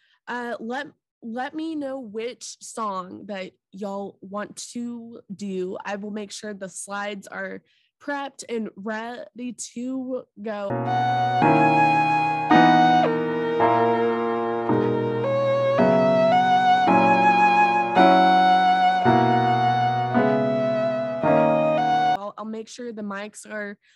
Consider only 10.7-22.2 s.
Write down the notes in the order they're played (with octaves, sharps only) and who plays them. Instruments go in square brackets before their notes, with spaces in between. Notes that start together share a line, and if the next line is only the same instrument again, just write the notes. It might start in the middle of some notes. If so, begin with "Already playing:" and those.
Already playing: [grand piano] B2 A#3 C#4 E4
[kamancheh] F#5
[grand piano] D#3 A#3 C#4 E4 [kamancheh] G#5
[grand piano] E3 B3 D#4 [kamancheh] F#5
[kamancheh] A#4
[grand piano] A#2 A#3 E4
[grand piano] B2 G#3 D#4 [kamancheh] A#4
[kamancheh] C#5
[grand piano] C#3 F#3 B3 [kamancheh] E5
[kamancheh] F#5
[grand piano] A#2 F#3 C#4 E4 [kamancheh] G#5
[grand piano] F#3 C#4 E4 [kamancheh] F#5
[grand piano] B2 A#3 E4 [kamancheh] F#5
[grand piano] C#3 G#3 B3 [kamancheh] E5
[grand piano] D#3 A#3 C#4 [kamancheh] D#5
[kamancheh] F#5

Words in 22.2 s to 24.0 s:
I'll, I'll make sure the mics are